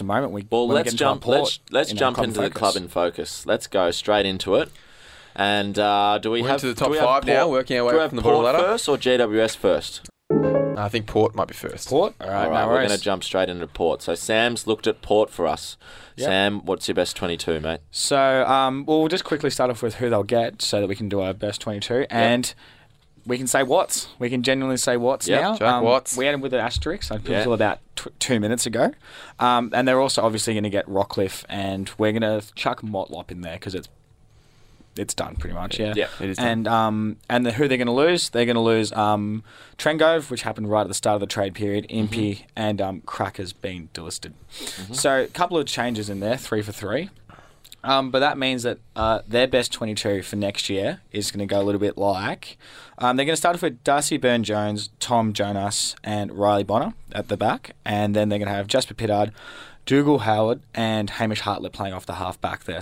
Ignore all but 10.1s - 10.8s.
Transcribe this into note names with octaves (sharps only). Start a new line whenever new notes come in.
D#3 G#3 C#4 A4
C5
C#5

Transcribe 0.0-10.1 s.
a moment. We, Well, we let's our jump. port Let's let's in jump into the club in focus. Let's go straight into it. And uh, do we We're have into the do top we have five now, Port- working our way do we up have from the bottom Port ladder? first or GWS first?